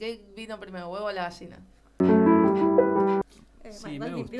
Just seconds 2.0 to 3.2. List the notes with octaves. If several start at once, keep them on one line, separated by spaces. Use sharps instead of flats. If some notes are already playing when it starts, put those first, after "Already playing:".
Already playing: F#2
A3
E4
G3
E4
B4
G3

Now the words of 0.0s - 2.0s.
¿Qué vino primero, huevo o la gallina?